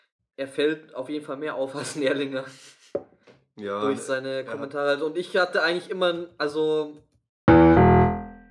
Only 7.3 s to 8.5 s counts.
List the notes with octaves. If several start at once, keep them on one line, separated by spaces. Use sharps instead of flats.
E2 E3
E1